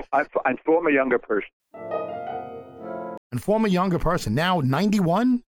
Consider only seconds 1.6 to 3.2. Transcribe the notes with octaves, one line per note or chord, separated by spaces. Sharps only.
A2 F3 A3 D4 E5
D#5
F5
F#5
F3 A3 C#4 E4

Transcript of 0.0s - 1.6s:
I'm, I'm former younger person.